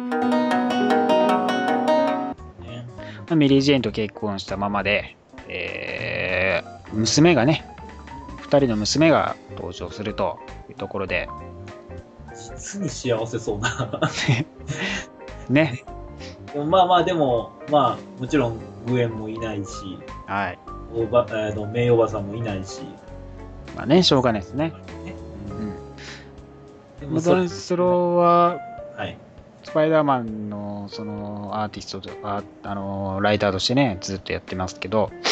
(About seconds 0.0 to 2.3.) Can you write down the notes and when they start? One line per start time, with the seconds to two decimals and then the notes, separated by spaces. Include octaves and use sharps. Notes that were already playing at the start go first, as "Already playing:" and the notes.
Already playing: B3
0.12 D#3
0.22 B3
0.32 D#4
0.51 F#3 B3
0.70 B3 F#4
0.80 G#3
0.90 D#3
1.09 F#3 D#4
1.20 B3
1.25 F#3 G#3
1.38 B3
1.49 C#4 F#4
1.68 D#3 B3
1.88 D#4
1.98 C#4
2.07 F#3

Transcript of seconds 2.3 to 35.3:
ねまあメリー・ジェーンと結婚したままで、えー娘がね、2人の娘が登場すると いうところで、実に幸せそうな。ね、まあまあ、でも、まあ、もちろん、グエンもいないし、はい。おば、あの、メイおばさんもいないし、まあね、しょうがないですね。ねうん。でモそれスローは、はい。スパイダーマンのそのアーティストとか、あのライターとしてね、ずっとやってますけど、